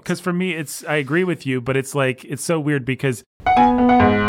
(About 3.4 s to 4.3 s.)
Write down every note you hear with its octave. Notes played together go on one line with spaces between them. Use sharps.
F#5
B3 G#5
B3
F#5
G#2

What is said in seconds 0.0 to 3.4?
because for me, it's I agree with you, but it's like it's so weird because